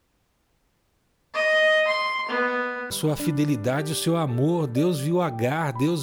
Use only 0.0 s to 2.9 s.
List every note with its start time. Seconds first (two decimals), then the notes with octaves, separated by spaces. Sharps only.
1.34 D#5
1.87 C6
2.28 B3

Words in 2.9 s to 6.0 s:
sua fidelidade, o seu amor. Deus viu Agar, Deus